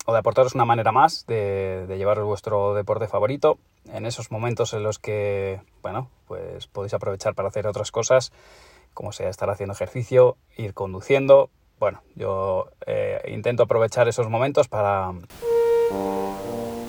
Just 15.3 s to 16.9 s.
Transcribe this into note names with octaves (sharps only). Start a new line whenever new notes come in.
A#4
G2
A#2